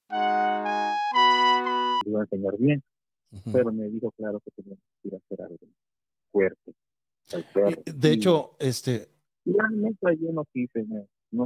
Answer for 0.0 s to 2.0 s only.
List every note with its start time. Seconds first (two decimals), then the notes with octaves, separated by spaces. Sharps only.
0.11 G#3 D#4 F#4 F#5
0.63 G#5
1.13 B3 F#4 B5
1.65 B5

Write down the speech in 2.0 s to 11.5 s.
lo iba a enseñar bien. Pero me dijo, claro, que tenía que ir a hacer algo fuerte. De hecho, este, yo no quise, no